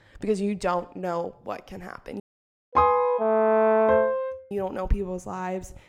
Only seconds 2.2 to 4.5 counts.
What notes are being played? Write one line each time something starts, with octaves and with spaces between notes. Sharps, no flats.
B4 G#5 C6 D#6
A3
C5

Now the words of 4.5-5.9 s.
You don't know people's lives.